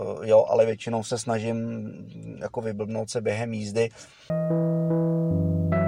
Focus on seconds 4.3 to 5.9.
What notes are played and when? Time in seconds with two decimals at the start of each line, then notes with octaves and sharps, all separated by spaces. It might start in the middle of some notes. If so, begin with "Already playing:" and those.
Already playing: E3 D#5
4.50 E3
4.90 E3
5.31 F#2
5.72 F#3 E5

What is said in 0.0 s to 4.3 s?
jo, ale většinou se snažím jako vyblbnout se během jízdy